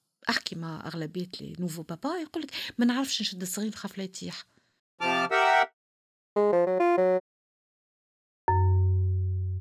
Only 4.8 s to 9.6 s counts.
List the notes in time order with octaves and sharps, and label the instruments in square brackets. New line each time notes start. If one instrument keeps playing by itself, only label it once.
[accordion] C3 F3 A5 D6 F6
G4 A#4 E5 F#5 E6
[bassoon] G#3
F3
F#3
F4
F#3
[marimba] F#2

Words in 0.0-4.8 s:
احكي مع اغلبيه les nouveaux papas يقول لك ما نعرفش نشد الصغير نخاف لا يطيح